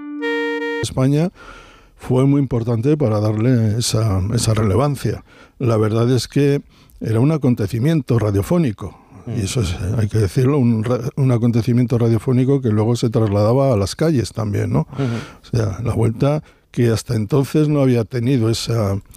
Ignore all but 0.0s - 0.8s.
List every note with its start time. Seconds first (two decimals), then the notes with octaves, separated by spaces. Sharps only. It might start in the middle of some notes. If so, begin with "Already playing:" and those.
Already playing: D4
0.21 A#4
0.60 A#4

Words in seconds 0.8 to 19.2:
España fue muy importante para darle esa, esa relevancia. La verdad es que era un acontecimiento radiofónico, y mm. eso es, hay que decirlo, un, un, acontecimiento radiofónico que luego se trasladaba a las calles también, ¿no? O sea, la vuelta que hasta entonces no había tenido esa,